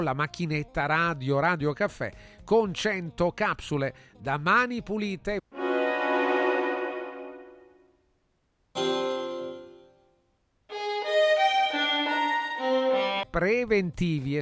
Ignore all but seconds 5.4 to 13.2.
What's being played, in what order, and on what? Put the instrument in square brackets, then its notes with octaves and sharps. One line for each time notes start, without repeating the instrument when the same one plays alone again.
[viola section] C#4 D4 F4 F#4 B4 D#5
[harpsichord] C4 D4 F4 G4
[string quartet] G#4
D#5
G5
D4
A#5
C4
G3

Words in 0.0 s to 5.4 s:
la macchinetta Radio Radio Caffè con 100 capsule da mani pulite